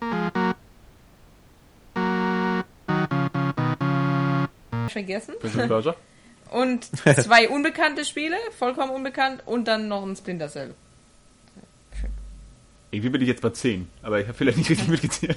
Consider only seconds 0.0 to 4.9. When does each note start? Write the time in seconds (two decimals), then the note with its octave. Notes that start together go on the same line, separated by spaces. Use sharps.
0.02 A#3
0.12 F3 G#3
0.35 F#3 A#3
1.96 F#3 A#3
2.88 D#3 F#3
3.11 C#3 F3
3.34 C#3 F3
3.57 B2 D#3
3.81 C#3 F3
4.72 A#2